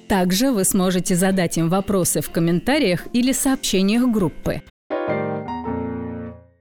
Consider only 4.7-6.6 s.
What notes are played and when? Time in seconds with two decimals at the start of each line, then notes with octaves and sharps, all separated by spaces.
4.90 D#4 F4 G4 B4 C#5 D#5
5.08 A2 D#3 G3 C5 D5 C7
5.45 E2 A#5
5.64 F2 A#2 A4 A#5